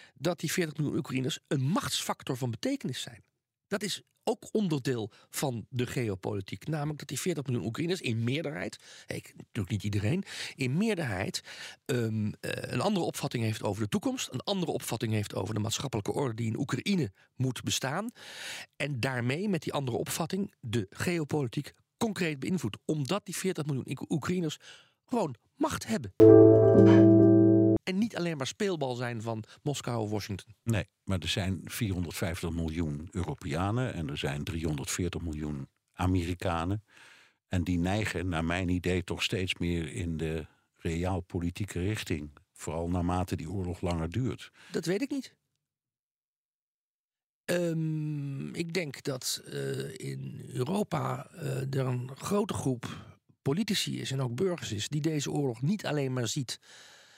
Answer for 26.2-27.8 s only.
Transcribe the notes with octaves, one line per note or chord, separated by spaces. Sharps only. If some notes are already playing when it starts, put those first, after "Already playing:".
Already playing: A2 A3 E4 A4
G4
G4
E4
G4
A2 G3 E4 G4
E4
G4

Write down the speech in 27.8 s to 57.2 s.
En niet alleen maar speelbal zijn van Moskou of Washington. Nee, maar er zijn 450 miljoen Europeanen en er zijn 340 miljoen Amerikanen. En die neigen, naar mijn idee, toch steeds meer in de reaalpolitieke richting. Vooral naarmate die oorlog langer duurt. Dat weet ik niet. Ehm, ik denk dat eh, in Europa eh, er een grote groep politici is en ook burgers is die deze oorlog niet alleen maar ziet